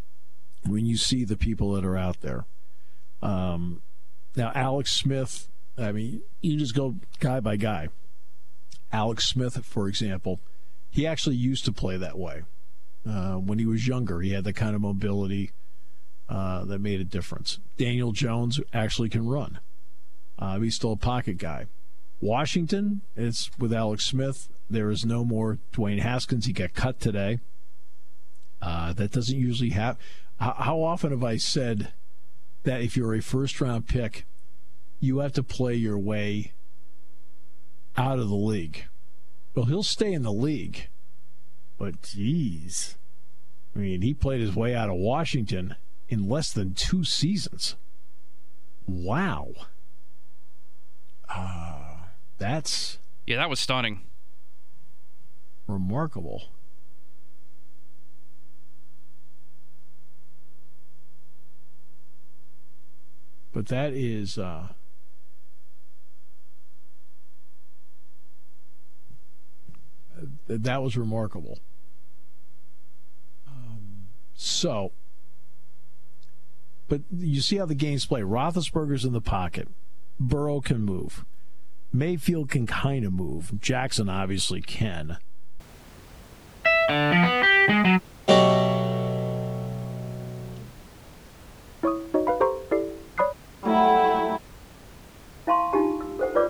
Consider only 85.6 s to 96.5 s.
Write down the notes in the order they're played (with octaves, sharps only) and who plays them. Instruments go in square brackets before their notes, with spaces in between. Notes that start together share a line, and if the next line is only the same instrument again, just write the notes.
[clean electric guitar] E5
D3
F3
B3
G4
G#3
F#3
[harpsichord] B2 F#3 A3 F#4 G4
[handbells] E4 C#5 C#6 D#6
D#4 F#4 C#5 D#5
B4 F5 B5
G4 A4 C5 A#5 C6 C#6
E4 G4 A4 D5 C7
C#5 D5 B5 D#6 F#6 C7
[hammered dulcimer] F#3 G3 [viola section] A3 E4
[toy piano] E4 F5 A5 C6 C#6
D4 D#4 F4 G4 A5
E6
A4 C5 F#5
F4 B4 C#5 D5 D6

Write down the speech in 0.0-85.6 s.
When you see the people that are out there. Um, now, Alex Smith, I mean, you just go guy by guy. Alex Smith, for example, he actually used to play that way. Uh, when he was younger, he had the kind of mobility uh, that made a difference. Daniel Jones actually can run. Uh, he's still a pocket guy. Washington, it's with Alex Smith. There is no more Dwayne Haskins. He got cut today. Uh, that doesn't usually happen. How, how often have I said that if you're a first round pick, you have to play your way out of the league? Well, he'll stay in the league, but geez. I mean, he played his way out of Washington in less than two seasons. Wow. Uh, that's yeah, that was stunning. Remarkable. But that is uh, that was remarkable. Um, so, but you see how the games play. Roethlisberger's in the pocket. Burrow can move. Mayfield can kind of move. Jackson obviously can.